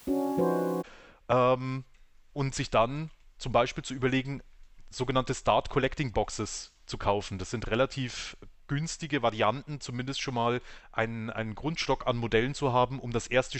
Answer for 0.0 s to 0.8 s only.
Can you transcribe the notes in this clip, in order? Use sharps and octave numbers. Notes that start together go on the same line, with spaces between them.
C#4 D4 F#4
F3 D#4 F#4 B4 C5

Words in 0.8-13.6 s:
ähm, und sich dann zum Beispiel zu überlegen, sogenannte Start Collecting Boxes zu kaufen. Das sind relativ günstige Varianten, zumindest schon mal einen, einen Grundstock an Modellen zu haben, um das erste